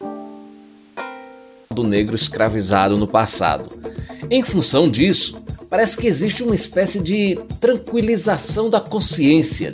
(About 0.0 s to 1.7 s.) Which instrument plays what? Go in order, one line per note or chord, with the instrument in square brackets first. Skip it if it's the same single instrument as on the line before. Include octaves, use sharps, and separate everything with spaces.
[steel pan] A3 D4 G4
[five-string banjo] C4 A#4 B4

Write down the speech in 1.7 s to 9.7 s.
do negro escravizado no passado. Em função disso, parece que existe uma espécie de tranquilização da consciência